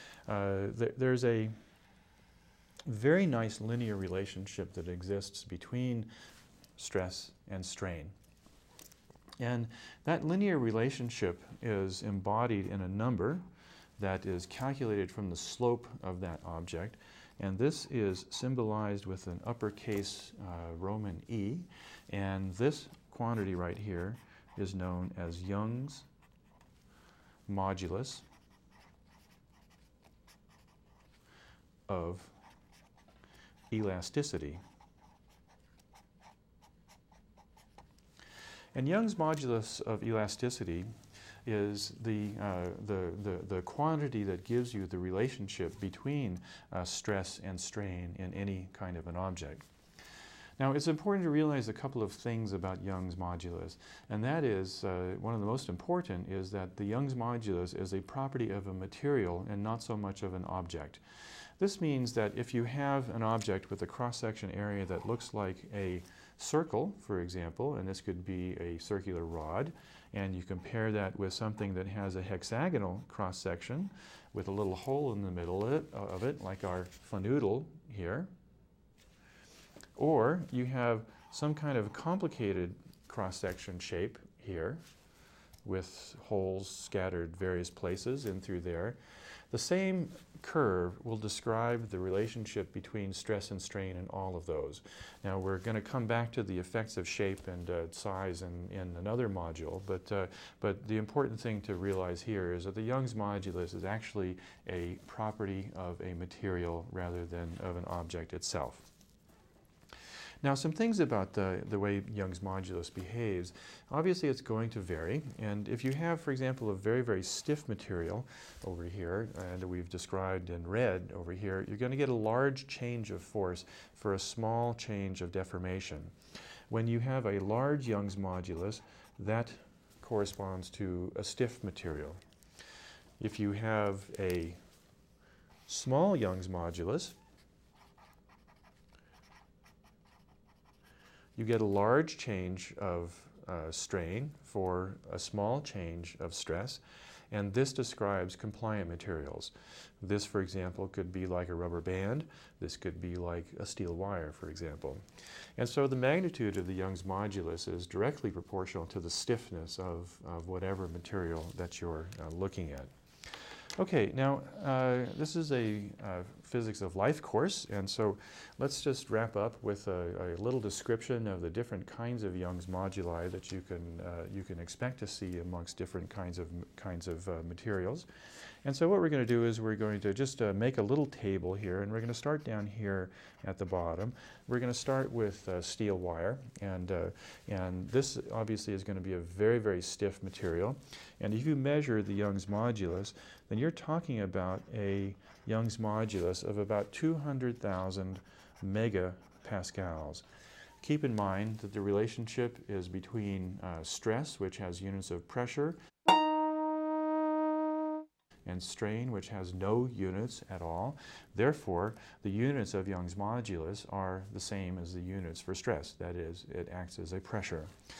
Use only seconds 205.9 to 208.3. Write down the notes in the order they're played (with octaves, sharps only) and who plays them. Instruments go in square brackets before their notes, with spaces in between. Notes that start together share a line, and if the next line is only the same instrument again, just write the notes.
[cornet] D#4 [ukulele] A#5